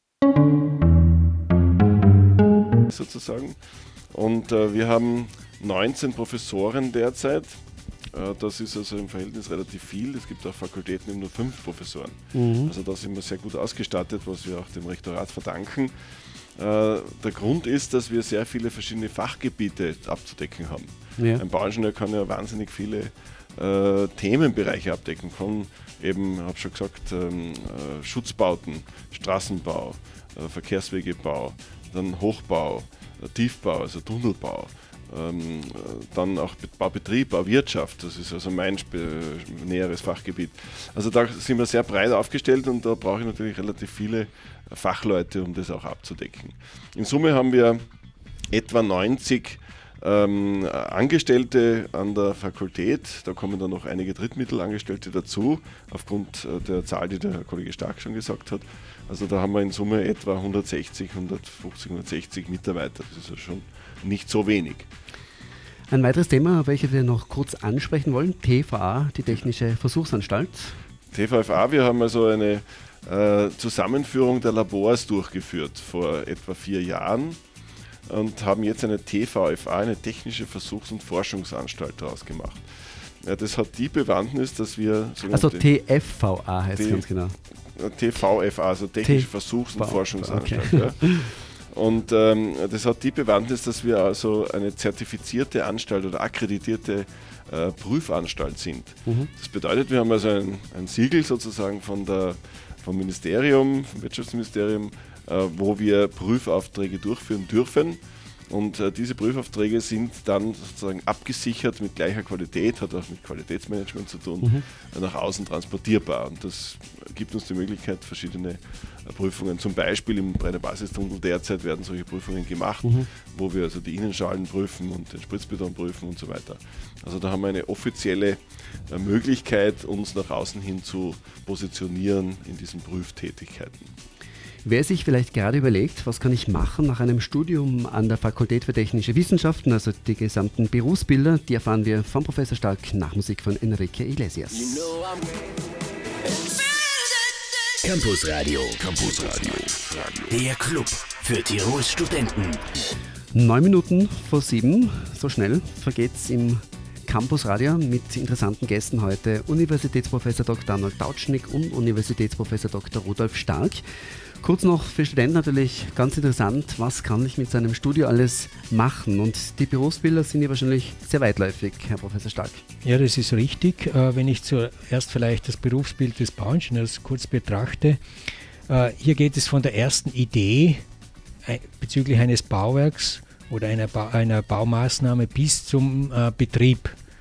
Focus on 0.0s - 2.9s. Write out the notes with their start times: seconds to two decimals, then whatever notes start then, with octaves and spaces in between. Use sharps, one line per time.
0.22 C#4
0.36 D3
0.82 E2
1.50 F2
1.80 G#2
2.02 G2
2.39 G#3
2.72 A#2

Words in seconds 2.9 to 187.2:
sozusagen. Und äh, wir haben 19 Professoren derzeit. Äh, das ist also im Verhältnis relativ viel. Es gibt auch Fakultäten mit nur fünf Professoren. Mhm. Also da sind wir sehr gut ausgestattet, was wir auch dem Rektorat verdanken. Äh, der Grund ist, dass wir sehr viele verschiedene Fachgebiete abzudecken haben. Ja. Ein Bauingenieur kann ja wahnsinnig viele äh, Themenbereiche abdecken, von eben, habe schon gesagt, ähm, äh, Schutzbauten, Straßenbau, äh, Verkehrswegebau, dann Hochbau, äh, Tiefbau, also Tunnelbau. Ähm, dann auch Baubetrieb, Bauwirtschaft, das ist also mein näheres Fachgebiet. Also da sind wir sehr breit aufgestellt und da brauche ich natürlich relativ viele Fachleute, um das auch abzudecken. In Summe haben wir etwa 90 ähm, Angestellte an der Fakultät, da kommen dann noch einige Drittmittelangestellte dazu, aufgrund äh, der Zahl, die der Kollege Stark schon gesagt hat. Also da haben wir in Summe etwa 160, 150, 160 Mitarbeiter. Das ist ja schon nicht so wenig. Ein weiteres Thema, welches wir noch kurz ansprechen wollen, TVA, die Technische Versuchsanstalt. TVFA, wir haben also eine äh, Zusammenführung der Labors durchgeführt vor etwa vier Jahren und haben jetzt eine TVFA, eine Technische Versuchs- und Forschungsanstalt daraus gemacht. Ja, das hat die Bewandtnis, dass wir. Also TFVA heißt es ganz genau. TVFA, also Technische Versuchs- und Forschungsanstalt. Okay. Ja. Und ähm, das hat die Bewandtnis, dass wir also eine zertifizierte Anstalt oder akkreditierte äh, Prüfanstalt sind. Mhm. Das bedeutet, wir haben also ein, ein Siegel sozusagen von der, vom Ministerium, vom Wirtschaftsministerium, äh, wo wir Prüfaufträge durchführen dürfen. Und äh, diese Prüfaufträge sind dann sozusagen abgesichert mit gleicher Qualität, hat auch mit Qualitätsmanagement zu tun, mhm. nach außen transportierbar. Und das gibt uns die Möglichkeit, verschiedene äh, Prüfungen, zum Beispiel im Breiter Basistunnel derzeit werden solche Prüfungen gemacht, mhm. wo wir also die Innenschalen prüfen und den Spritzbeton prüfen und so weiter. Also da haben wir eine offizielle äh, Möglichkeit, uns nach außen hin zu positionieren in diesen Prüftätigkeiten. Wer sich vielleicht gerade überlegt, was kann ich machen nach einem Studium an der Fakultät für Technische Wissenschaften, also die gesamten Berufsbilder, die erfahren wir von Professor Stark nach Musik von Enrique Iglesias. You know Campus Radio. Campus Radio. Der Club für Tirols Studenten. Neun Minuten vor sieben, so schnell vergeht's im Campus Radio mit interessanten Gästen heute. Universitätsprofessor Dr. Arnold Tautschnick und Universitätsprofessor Dr. Rudolf Stark. Kurz noch für Studenten natürlich ganz interessant, was kann ich mit seinem Studio alles machen? Und die Berufsbilder sind ja wahrscheinlich sehr weitläufig, Herr Professor Stark. Ja, das ist richtig. Äh, wenn ich zuerst vielleicht das Berufsbild des Bauingenieurs kurz betrachte, äh, hier geht es von der ersten Idee äh, bezüglich eines Bauwerks oder einer, ba einer Baumaßnahme bis zum Betrieb.